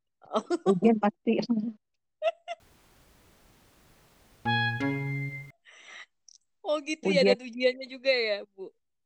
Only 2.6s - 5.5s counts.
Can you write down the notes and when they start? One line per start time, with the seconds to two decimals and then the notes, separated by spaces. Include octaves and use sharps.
4.45 A#2 G#5
4.80 C#3 C7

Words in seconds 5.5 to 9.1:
oh gitu ujian. ya ada ujiannya juga ya Bu.